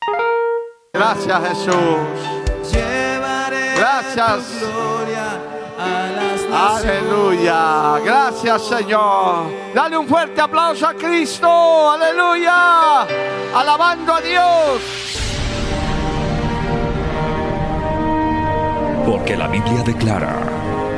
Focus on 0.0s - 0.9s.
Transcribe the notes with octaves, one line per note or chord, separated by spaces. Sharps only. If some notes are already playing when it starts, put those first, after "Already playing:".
A#5
G#4
F5
A#4